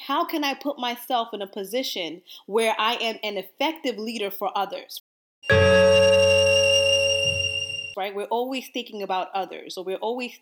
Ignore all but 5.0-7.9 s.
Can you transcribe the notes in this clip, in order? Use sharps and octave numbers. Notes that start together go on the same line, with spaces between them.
F#2 A4 C#5 G#6 F7